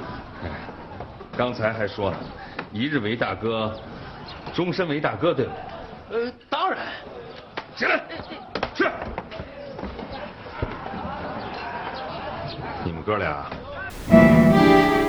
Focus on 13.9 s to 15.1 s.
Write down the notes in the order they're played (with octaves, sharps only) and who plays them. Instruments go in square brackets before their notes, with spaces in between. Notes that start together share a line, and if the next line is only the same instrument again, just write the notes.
[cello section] D2 A#2 E3 F3 G3 E5
D4 E4 G4 G#4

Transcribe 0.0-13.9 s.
刚才还说呢，一日为大哥，终身为大哥，对吧？呃，当然。起来，是。你们哥俩，